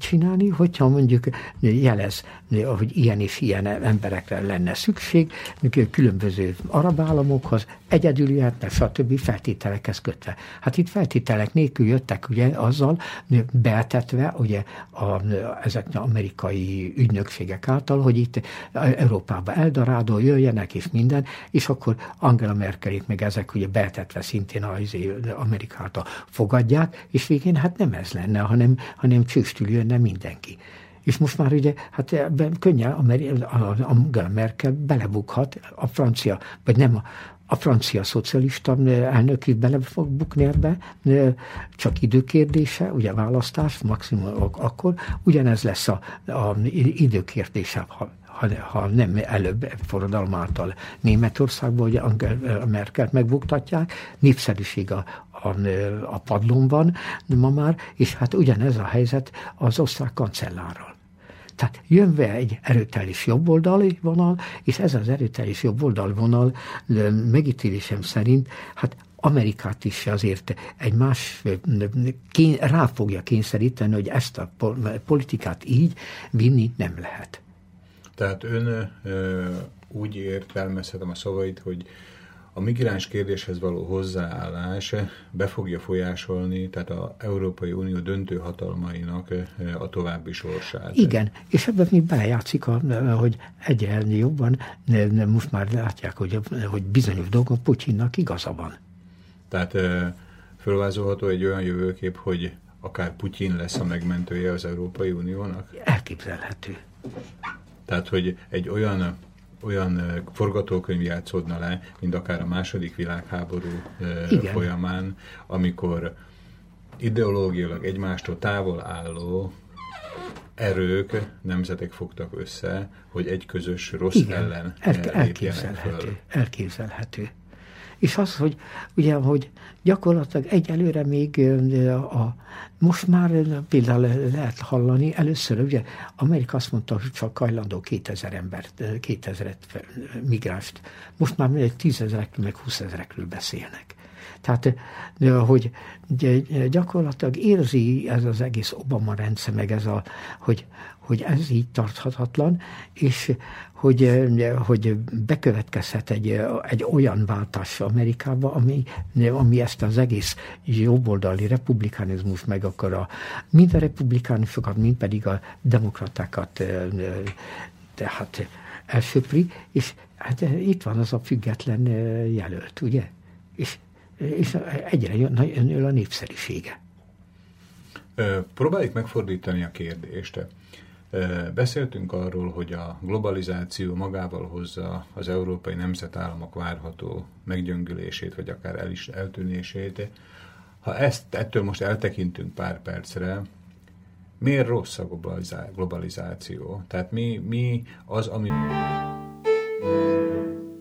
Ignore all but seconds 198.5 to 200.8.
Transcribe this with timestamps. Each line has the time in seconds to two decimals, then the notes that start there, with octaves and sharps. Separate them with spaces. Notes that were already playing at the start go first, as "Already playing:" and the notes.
Already playing: D2 D3 A3
198.70 G4
199.45 A4
199.82 G2 E3 A3 B4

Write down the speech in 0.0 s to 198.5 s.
csinálni, hogyha mondjuk jelez, hogy ilyen és ilyen emberekre lenne szükség, különböző arab államokhoz, egyedül jöhetne, stb. feltételekhez kötve. Hát itt feltételek nélkül jöttek ugye azzal, betetve ugye a, ezek amerikai ügynökségek által, hogy itt Európába Eldorádó jöjjenek és minden, és akkor Angela Merkelit meg ezek ugye betetve szintén az izé, Amerikát fogadják, és végén hát nem ez lenne, hanem, hanem csőstül jönne mindenki. És most már ugye, hát ebben könnyen Angela Merkel belebukhat, a francia, vagy nem a, a francia szocialista elnök is bele fog bukni ebbe, csak időkérdése, ugye választás, maximum akkor, ugyanez lesz a, a időkérdése, ha ha, ha nem előbb forradalom által Németországban, hogy Angela Merkelt megbuktatják, népszerűség a, a, a padlón van ma már, és hát ugyanez a helyzet az osztrák kancellárral. Tehát jön be egy erőteljes jobboldali vonal, és ez az erőteljes jobboldali vonal megítélésem szerint, hát Amerikát is azért egy más, kén, rá fogja kényszeríteni, hogy ezt a politikát így vinni nem lehet. Tehát ön úgy értelmezhetem a szavait, hogy a migráns kérdéshez való hozzáállás be fogja folyásolni, tehát az Európai Unió döntő hatalmainak a további sorsát. Igen, és ebben még belejátszik, hogy egyre jobban most már látják, hogy, hogy bizonyos dolgok Putyinnak igaza van. Tehát fölvázolható egy olyan jövőkép, hogy akár Putyin lesz a megmentője az Európai Uniónak? Elképzelhető. Tehát, hogy egy olyan olyan forgatókönyv játszódna le, mint akár a második világháború Igen. folyamán, amikor ideológiailag egymástól távol álló erők, nemzetek fogtak össze, hogy egy közös rossz Igen, ellen el, elképzelhető, elképzelhető. És az, hogy ugye, hogy gyakorlatilag egyelőre még a, most már például lehet hallani, először ugye Amerika azt mondta, hogy csak hajlandó 2000 embert, 2000 migránst. Most már tízezerekről, meg húszezerekről beszélnek. Tehát, hogy gyakorlatilag érzi ez az egész Obama rendszer, meg ez a, hogy, hogy ez így tarthatatlan, és hogy, hogy bekövetkezhet egy, egy olyan váltás Amerikába, ami, ami ezt az egész jobboldali republikánizmus meg akar mind a republikánusokat, mind pedig a demokratákat tehát elsöpri, és hát itt van az a független jelölt, ugye? És és egyre jön a népszerűsége. Próbáljuk megfordítani a kérdést. Beszéltünk arról, hogy a globalizáció magával hozza az európai nemzetállamok várható meggyöngülését, vagy akár el is eltűnését. Ha ezt ettől most eltekintünk pár percre, miért rossz a globalizáció? Tehát mi, mi az, ami